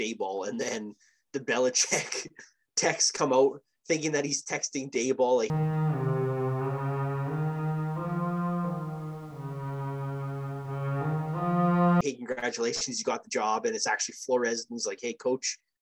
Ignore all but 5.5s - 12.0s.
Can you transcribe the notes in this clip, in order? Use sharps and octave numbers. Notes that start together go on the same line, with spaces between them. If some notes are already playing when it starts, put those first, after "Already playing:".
Already playing: D#3
C3
C#3
D#3
F3
D#3
C#3
C#3
D#3
F3